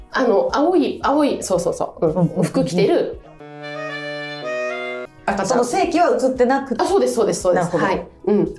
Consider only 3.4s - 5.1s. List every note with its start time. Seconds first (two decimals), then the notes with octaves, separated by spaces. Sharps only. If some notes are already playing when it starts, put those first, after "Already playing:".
Already playing: D3
3.62 D5
3.76 D#5
3.89 D5
4.42 B2 D#5
4.70 F5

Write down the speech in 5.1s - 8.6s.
赤ちゃん。その正規は映ってなくて。あ、そうです、そうです、そうです。はい。うん。